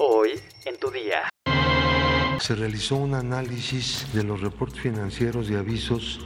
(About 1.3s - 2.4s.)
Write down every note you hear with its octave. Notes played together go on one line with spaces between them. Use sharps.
D#2 C#3 C4 C5 B5 C6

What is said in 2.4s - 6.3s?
Se realizó un análisis de los reportes financieros y avisos.